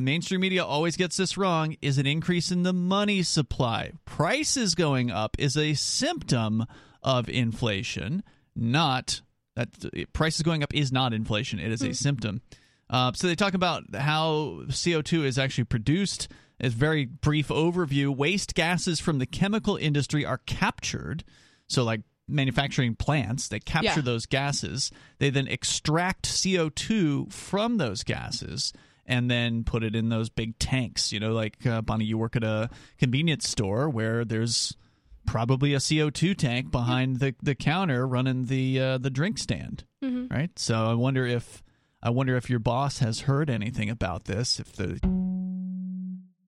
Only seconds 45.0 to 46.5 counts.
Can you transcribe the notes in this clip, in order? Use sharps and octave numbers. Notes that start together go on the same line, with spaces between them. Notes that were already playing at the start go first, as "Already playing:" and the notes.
F#3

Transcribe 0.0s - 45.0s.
mainstream media always gets this wrong, is an increase in the money supply. Prices going up is a symptom of inflation, not that prices going up is not inflation. It is a symptom. Uh, so they talk about how CO2 is actually produced. As very brief overview, waste gases from the chemical industry are captured. So like manufacturing plants, they capture Yeah. those gases. They then extract CO2 from those gases and then put it in those big tanks. You know, like uh, Bonnie, you work at a convenience store where there's probably a CO2 tank behind the, the counter running the uh, the drink stand, Mhm. right? So I wonder if I wonder if your boss has heard anything about this. If the